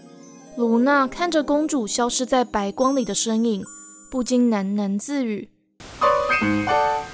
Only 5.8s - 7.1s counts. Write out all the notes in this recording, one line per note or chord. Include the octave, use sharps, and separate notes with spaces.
B4 C#5 D5 C6 C#6 D#6
D#6 G6 C7 C#7 D#7 E7
G#2
A4 D5 F#5